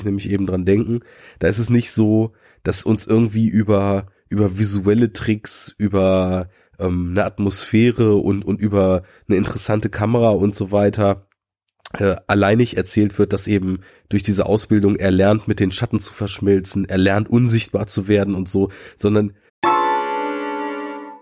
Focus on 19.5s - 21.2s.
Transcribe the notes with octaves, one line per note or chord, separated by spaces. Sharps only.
G#3 C#4 D4 F4 B4 A5 C#6 E6